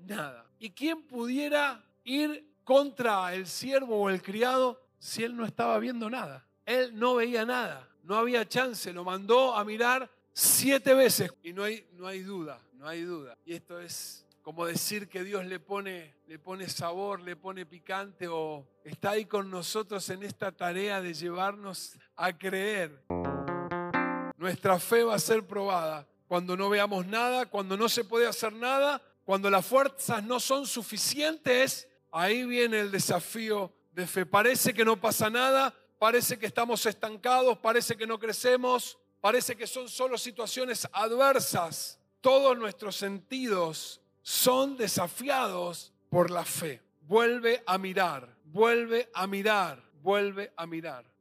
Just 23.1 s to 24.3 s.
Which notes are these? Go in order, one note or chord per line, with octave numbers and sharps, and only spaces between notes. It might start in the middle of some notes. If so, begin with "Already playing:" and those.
Already playing: F2
C#3
F3
F3
F3 C4 D4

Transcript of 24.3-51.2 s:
Nuestra fe va a ser probada cuando no veamos nada, cuando no se puede hacer nada, cuando las fuerzas no son suficientes. Ahí viene el desafío de fe. Parece que no pasa nada, parece que estamos estancados, parece que no crecemos, parece que son solo situaciones adversas. Todos nuestros sentidos son desafiados por la fe. Vuelve a mirar, vuelve a mirar, vuelve a mirar.